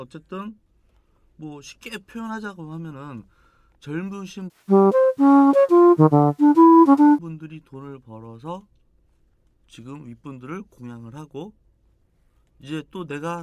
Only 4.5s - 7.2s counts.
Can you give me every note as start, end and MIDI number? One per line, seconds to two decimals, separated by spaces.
4.69 4.89 55
4.92 5.09 72
5.18 5.52 61
5.54 5.64 73
5.70 5.92 65
5.98 6.06 51
6.11 6.29 50
6.40 6.51 62
6.56 6.85 64
6.86 6.93 61
6.98 7.13 62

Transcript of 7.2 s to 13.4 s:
분들이 돈을 벌어서 지금 윗분들을 공양을 하고 이제 또 내가